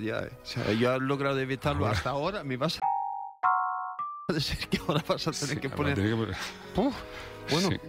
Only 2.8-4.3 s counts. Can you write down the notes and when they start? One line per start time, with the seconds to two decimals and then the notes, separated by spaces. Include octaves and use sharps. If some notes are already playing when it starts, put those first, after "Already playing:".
2.82 G5 G#5 A#5
3.43 F#5 A#5 C6 C#6 E6 F6
3.99 D6